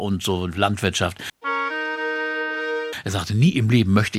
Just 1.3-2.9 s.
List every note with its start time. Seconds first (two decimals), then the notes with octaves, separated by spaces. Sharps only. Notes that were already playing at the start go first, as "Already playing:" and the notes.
1.45 C#4 A#4
1.70 D#4
1.97 D#4
2.50 A#4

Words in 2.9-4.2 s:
Er sagte, nie im Leben möchte